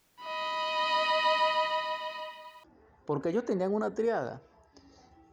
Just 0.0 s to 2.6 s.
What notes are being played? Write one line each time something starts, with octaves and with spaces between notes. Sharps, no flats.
D#5 B5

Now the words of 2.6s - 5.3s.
porque ellos tenían una triada.